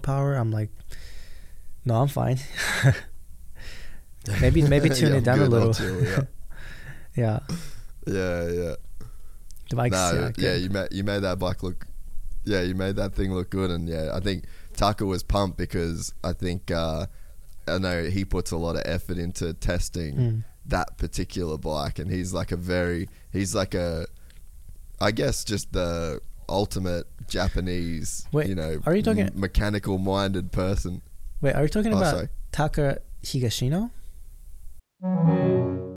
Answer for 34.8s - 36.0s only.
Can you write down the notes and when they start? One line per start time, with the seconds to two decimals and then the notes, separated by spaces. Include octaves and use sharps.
35.02 F#3
35.15 E3
35.25 F#2 D#3 F#3
35.41 B2
35.57 F#2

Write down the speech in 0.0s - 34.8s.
power?" I'm like, "No, I'm fine." maybe maybe tune Yeah, it down a little. I'll yeah. yeah, yeah, yeah. the bike's no, yeah, yeah, you made you made that bike look. Yeah, you made that thing look good, and yeah, I think Taka was pumped because I think uh, I know he puts a lot of effort into testing Mm. that particular bike, and he's like a very he's like a, I guess just the ultimate Japanese, Wait, you know, are you talking- m- mechanical minded person. Wait, are you talking Oh, about sorry. Taka Higashino?